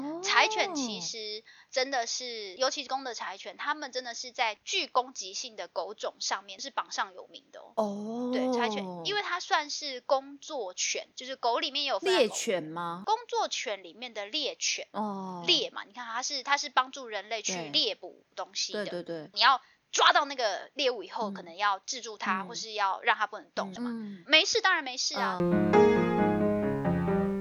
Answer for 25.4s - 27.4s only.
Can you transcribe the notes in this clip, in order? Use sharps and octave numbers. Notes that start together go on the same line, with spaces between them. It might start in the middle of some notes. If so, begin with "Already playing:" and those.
Already playing: F3
G#2
A#3 G#4
F3
G#2
G#3
C#3
F2
G3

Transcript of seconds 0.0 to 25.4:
柴犬其实真的是，尤其公的柴犬，它们真的是在具攻击性的狗种上面是榜上有名的哦。哦，对，柴犬，因为它算是工作犬，就是狗里面有猎犬吗？工作犬里面的猎犬哦，猎嘛，你看它是它是帮助人类去猎捕东西的，对对对，你要。抓到那个猎物以后，可能要制住它，或是要让它不能动，是吗？没事，当然没事啊。